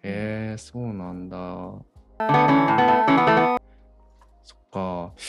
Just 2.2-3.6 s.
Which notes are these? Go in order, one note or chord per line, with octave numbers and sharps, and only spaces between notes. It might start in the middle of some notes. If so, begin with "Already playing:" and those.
Already playing: A3
D3 B3
E3 C#4
A2
B3
A3
E3 C#4
B3
E3 A3
B3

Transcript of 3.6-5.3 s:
そっか。